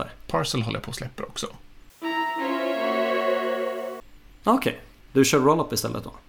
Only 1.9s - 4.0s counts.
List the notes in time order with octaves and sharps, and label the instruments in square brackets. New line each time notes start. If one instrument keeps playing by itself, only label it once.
[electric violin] E4 A#5
[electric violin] C#4 F4 [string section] C5 C#5 E5
[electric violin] A#3 F#4